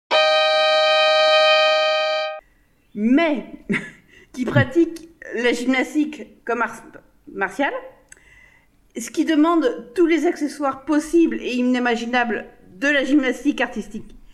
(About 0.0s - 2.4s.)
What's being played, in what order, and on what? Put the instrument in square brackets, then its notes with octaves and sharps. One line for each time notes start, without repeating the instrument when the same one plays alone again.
[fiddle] D#5 G5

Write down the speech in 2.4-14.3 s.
Mais qui pratique la gymnastique comme art martial, ce qui demande tous les accessoires possibles et inimaginables de la gymnastique artistique